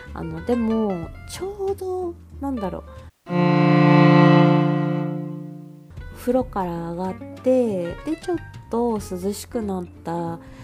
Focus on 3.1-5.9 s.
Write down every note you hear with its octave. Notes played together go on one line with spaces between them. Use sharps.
D3 F3